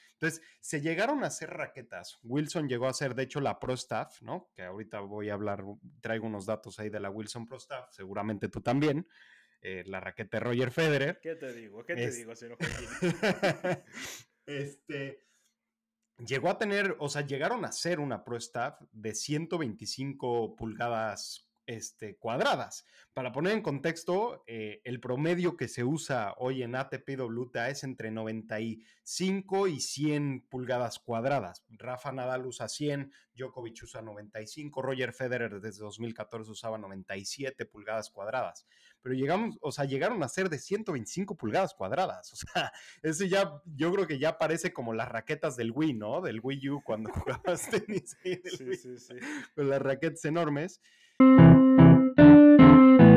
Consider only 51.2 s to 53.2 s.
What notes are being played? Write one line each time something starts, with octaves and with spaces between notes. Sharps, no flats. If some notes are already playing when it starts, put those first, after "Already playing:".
Already playing: C4
E2 C3 E3
E2 C3 E3
E2 D3 D4
E2 D3 C4
A2 E3 B3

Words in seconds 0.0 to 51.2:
Entonces, se llegaron a hacer raquetas. Wilson llegó a ser, de hecho, la Pro Staff, ¿no? Que ahorita voy a hablar, traigo unos datos ahí de la Wilson Pro Staff, seguramente tú también. Eh, la raqueta de Roger Federer. ¿Qué te digo? ¿Qué te digo, señor este, llegó a tener, o sea, llegaron a ser una Pro Staff de 125 pulgadas este, cuadradas. Para poner en contexto, eh, el promedio que se usa hoy en ATP WTA es entre 95 y 100 pulgadas cuadradas. Rafa Nadal usa 100, Djokovic usa 95, Roger Federer desde 2014 usaba 97 pulgadas cuadradas. Pero llegamos, o sea, llegaron a ser de 125 pulgadas cuadradas. O sea, eso ya, yo creo que ya parece como las raquetas del Wii, ¿no? Del Wii U cuando jugabas tenis. sí, sí, sí. Con las raquetas enormes.